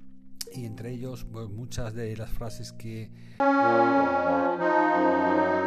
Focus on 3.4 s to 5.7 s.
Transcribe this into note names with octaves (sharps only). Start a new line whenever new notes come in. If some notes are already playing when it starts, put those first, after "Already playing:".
Already playing: C#4
A#2
F2
F3
F3 D#4
F#2
F#3